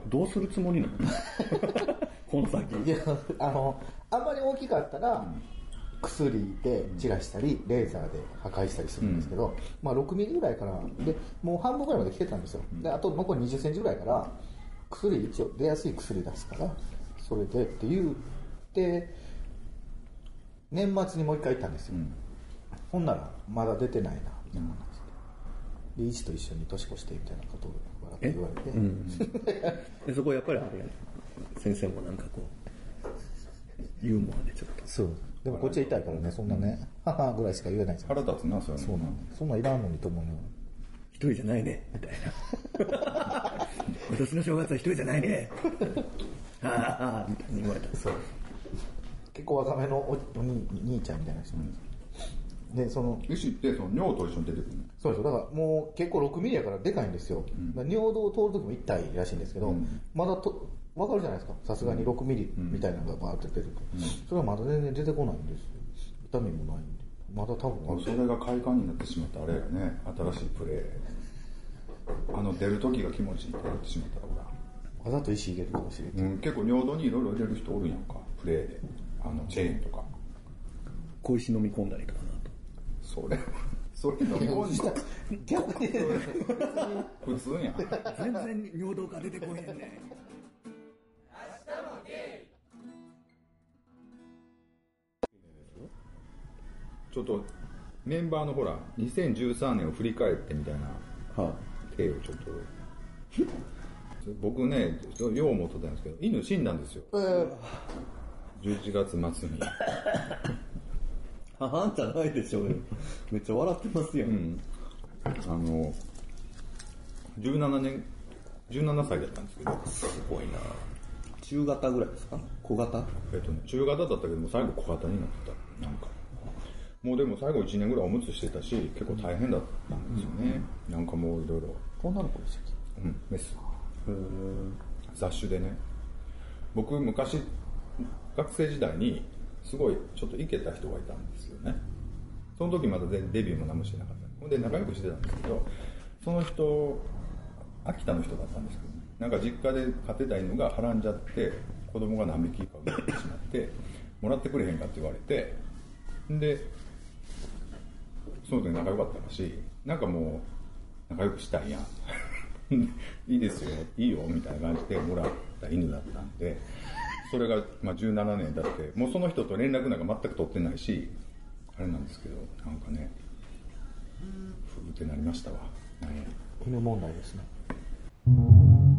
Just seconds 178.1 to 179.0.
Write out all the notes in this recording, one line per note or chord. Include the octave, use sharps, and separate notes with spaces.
B2
A#2
F#2
C#3